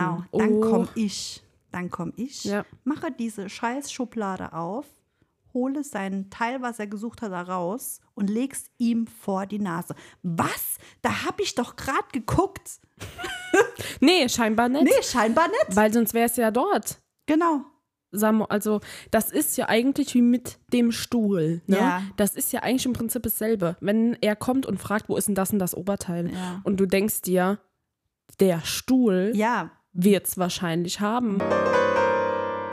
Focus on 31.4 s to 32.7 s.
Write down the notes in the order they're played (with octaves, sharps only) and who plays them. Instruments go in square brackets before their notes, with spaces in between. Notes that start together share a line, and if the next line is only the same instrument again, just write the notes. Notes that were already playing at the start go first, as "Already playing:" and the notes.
Already playing: [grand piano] G2 E3 G3 A#3 C#5 D#5
C5 D5
C5
B4 C#5
A#4 C5